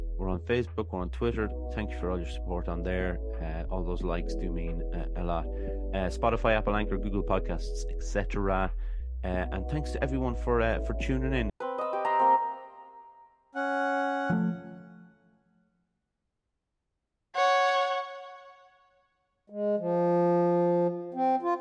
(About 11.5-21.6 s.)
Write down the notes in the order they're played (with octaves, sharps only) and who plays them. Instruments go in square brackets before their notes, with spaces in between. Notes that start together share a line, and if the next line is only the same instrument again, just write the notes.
[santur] C4 B4
D#5 E6
G4
E5 A#5 C6
A#3 C4
[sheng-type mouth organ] C#4 F#5
[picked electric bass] F3 A3
[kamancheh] C#5 F#5
[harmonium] G#3
F3
C4
F4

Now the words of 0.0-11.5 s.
we're on Facebook, we're on Twitter. Thank you for all your support on there. Uh, all those likes do mean uh, a lot. Uh, Spotify, Apple Anchor, Google Podcasts, etc. Uh, and thanks to everyone for uh, for tuning in.